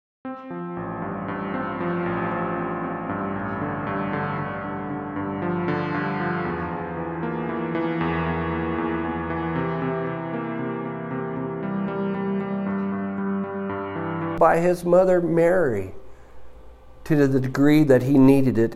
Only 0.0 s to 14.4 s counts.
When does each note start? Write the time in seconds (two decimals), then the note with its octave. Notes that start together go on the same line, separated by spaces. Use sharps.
0.25 C4
0.50 F3
0.77 A1
1.02 G2
1.28 G2
1.54 C4
1.80 F3
2.06 A1
2.32 F3
2.57 C4
2.84 C4
3.09 G2
3.35 A1
3.61 D3
3.87 G2
4.13 D3
4.39 D3
4.65 G2
4.90 D3
5.16 G2
5.42 F3
5.68 D3
5.94 G2
6.20 F3
6.45 E2
6.71 E2
6.97 E3
7.23 A#3
7.49 E3
7.75 E3
8.01 E2
8.26 E2
8.52 A#3
8.78 E2
9.05 E2
9.30 E3
9.55 C3
9.82 C3
10.07 C3
10.33 A#3
10.59 C3
10.85 A#3
11.11 C3
11.37 C3
11.63 G3
11.88 G3
12.15 G3
12.40 G3
12.66 G2
12.92 G2
13.18 G3
13.44 G3
13.69 G2
13.96 E3
14.21 E3